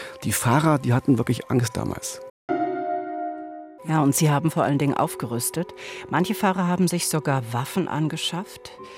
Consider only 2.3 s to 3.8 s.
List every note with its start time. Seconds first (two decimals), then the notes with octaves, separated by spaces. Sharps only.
2.49 D#4 F#4 F5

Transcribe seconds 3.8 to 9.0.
Ja, und sie haben vor allen Dingen aufgerüstet. Manche Fahrer haben sich sogar Waffen angeschafft.